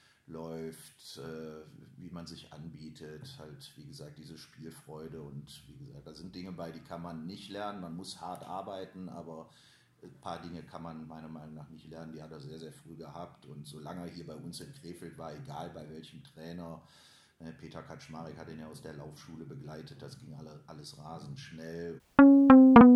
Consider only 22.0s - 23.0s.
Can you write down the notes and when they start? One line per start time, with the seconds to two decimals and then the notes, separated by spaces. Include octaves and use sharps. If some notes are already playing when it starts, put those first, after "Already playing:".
22.19 C#4
22.50 C4
22.76 A#3
22.81 B3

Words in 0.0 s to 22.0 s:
läuft, äh, wie man sich anbietet, halt wie gesagt diese Spielfreude und wie gesagt, da sind Dinge bei, die kann man nicht lernen, man muss hart arbeiten, aber ein paar Dinge kann man meiner Meinung nach nicht lernen, die hat er sehr, sehr früh gehabt. Und solange er hier bei uns in Krefeld war, egal bei welchem Trainer, Ne, Peter Kaczmarek hat ihn ja aus der Laufschule begleitet, das ging alle, alles rasend schnell